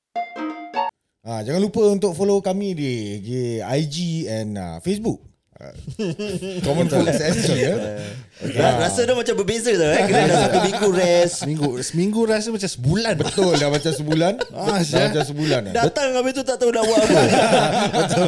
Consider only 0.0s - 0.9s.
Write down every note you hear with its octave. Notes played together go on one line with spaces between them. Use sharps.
F5
D#4 E4 C5
F5
C#5 F#5 A5 A#5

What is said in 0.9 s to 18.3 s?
Ah, jangan lupa untuk follow kami di, di IG and uh, Facebook. Ah, Common Folks SG ya. Ra- Rasa dah macam berbeza tau eh. Kena dah satu minggu rest. Seminggu Seminggu rasa macam sebulan Betul dah macam sebulan. Ah, dah macam sebulan. dah. Datang habis tu tak tahu nak buat apa. Betul